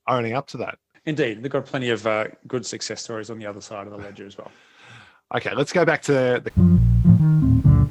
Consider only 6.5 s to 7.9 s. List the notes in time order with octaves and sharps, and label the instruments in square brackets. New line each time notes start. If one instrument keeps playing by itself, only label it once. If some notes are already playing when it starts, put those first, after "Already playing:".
[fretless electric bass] F#2 E3 F3
A#1
A2 E3 F3
D#3
D#1 A2 C4
C#2 F#2 A#2 D3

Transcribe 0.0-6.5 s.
owning up to that. Indeed, they've got plenty of uh, good success stories on the other side of the ledger as well. Okay, let's go back to the